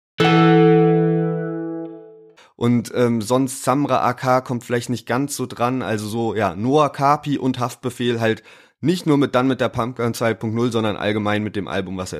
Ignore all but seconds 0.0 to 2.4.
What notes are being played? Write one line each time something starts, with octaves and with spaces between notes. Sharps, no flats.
E3 A4 F#5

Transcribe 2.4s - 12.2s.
Und ähm, sonst Samra AK kommt vielleicht nicht ganz so dran. Also so, ja, Noah Kapi und Haftbefehl halt nicht nur mit dann mit der Pumpgun 2.0, sondern allgemein mit dem Album, was er